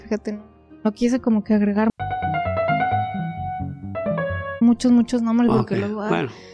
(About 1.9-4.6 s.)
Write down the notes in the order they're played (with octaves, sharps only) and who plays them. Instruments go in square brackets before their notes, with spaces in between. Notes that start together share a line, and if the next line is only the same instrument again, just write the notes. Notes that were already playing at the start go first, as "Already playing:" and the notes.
[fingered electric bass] G1 [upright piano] F#5
[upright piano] F#5
[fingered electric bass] F#2 [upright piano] F#5
[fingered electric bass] D#3
[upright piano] F5
[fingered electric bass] F#2 [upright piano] E5
[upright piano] E5
[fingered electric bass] D#3 G#3 C4 [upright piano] F5
[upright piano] F#5
[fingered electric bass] G#2 [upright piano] F#5
[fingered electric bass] E3 G3
F#1
F#2 C#3
G2
[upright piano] E5
[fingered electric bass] G#3 [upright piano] D5
[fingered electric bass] E3
[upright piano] C#5
[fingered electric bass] F#2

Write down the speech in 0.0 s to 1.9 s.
fíjate. No, no quise como que agregar